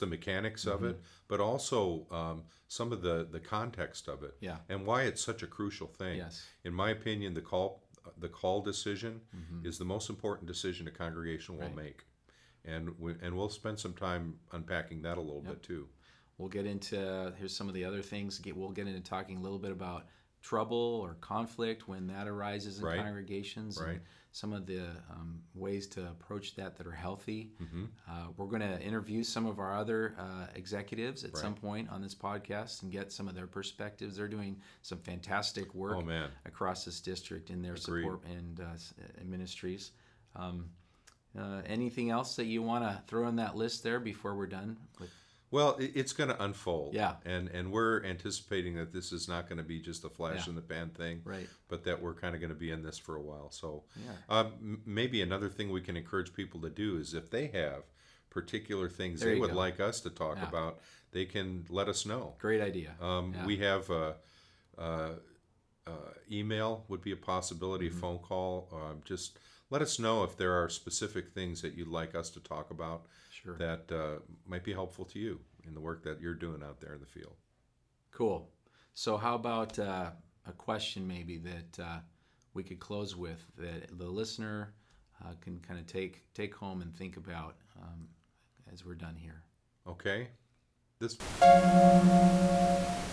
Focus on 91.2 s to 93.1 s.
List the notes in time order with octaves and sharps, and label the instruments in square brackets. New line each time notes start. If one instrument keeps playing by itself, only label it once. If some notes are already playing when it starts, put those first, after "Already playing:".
[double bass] F3 F#3 [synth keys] C#5 F5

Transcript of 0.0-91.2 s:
the mechanics of Mm-hmm. it, but also um, some of the the context of it, Yeah. and why it's such a crucial thing. Yes. In my opinion, the call the call decision is the most important decision a congregation will Mm-hmm. Right. make, and we, and we'll spend some time unpacking that a little bit too. We'll get into here's some of the other things. Get we'll get into talking a little bit about trouble or conflict when that arises in Right. congregations, Right. and some of the um, ways to approach that that are healthy. Mm-hmm. Uh, we're going to interview some of our other uh, executives at some point on this podcast and get some of their perspectives. They're doing some fantastic work Oh, man. across this district in their Agreed. support and uh, uh, ministries. Um, uh, anything else that you want to throw in that list there before we're done with? Well, it's going to unfold. Yeah. And and we're anticipating that this is not going to be just a flash Yeah. in the pan thing. Right. But that we're kind of going to be in this for a while. So Yeah. um, maybe another thing we can encourage people to do is if they have particular things There they would go. like us to talk Yeah. about, they can let us know. Great idea. Um, Yeah. We have a, a, uh, email would be a possibility, Mm-hmm. a phone call. Um, just let us know if there are specific things that you'd like us to talk about Sure. that uh, might be helpful to you in the work that you're doing out there in the field. Cool. So, how about uh, a question maybe that uh, we could close with that the listener uh, can kind of take take home and think about um, as we're done here? Okay, this